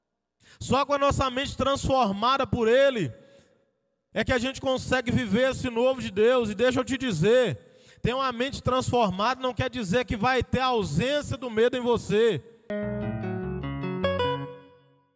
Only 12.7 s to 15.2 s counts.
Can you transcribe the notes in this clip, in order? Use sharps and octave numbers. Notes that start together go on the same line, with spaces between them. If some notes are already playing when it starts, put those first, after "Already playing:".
Already playing: G#3 D#5
B1
A2
F#3
C#2
C#3
F#3
F#2 C#5
B4
C#3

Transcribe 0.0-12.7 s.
Só com a nossa mente transformada por Ele é que a gente consegue viver esse novo de Deus. E deixa eu te dizer: ter uma mente transformada não quer dizer que vai ter ausência do medo em você.